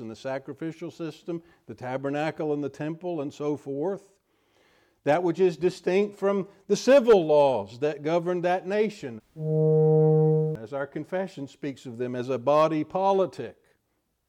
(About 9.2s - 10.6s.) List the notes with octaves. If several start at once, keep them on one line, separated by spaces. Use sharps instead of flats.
D#3